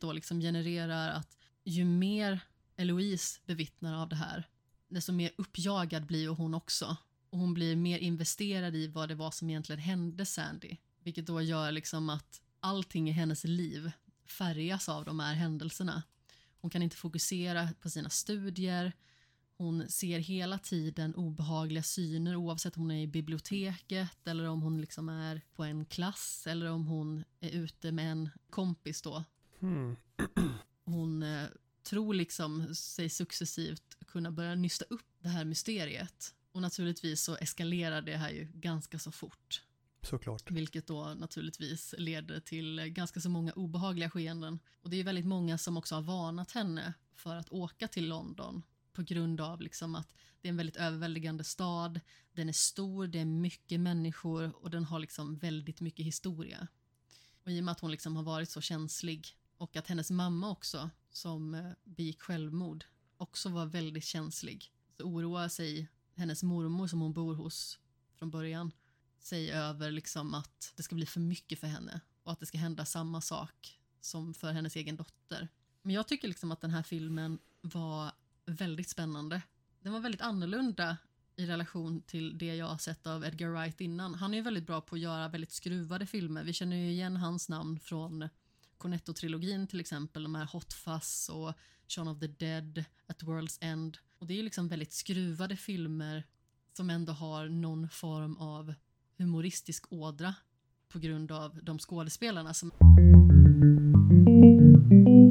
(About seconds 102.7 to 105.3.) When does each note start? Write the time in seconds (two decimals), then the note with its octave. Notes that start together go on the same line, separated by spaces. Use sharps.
102.81 E2
102.98 F3
103.14 E2
103.30 C#3
103.46 D3
103.62 D3
103.78 D3
103.94 G2
104.10 F3
104.27 A#3
104.43 A#3
104.59 D3
104.75 A#2
104.91 G3
105.06 B3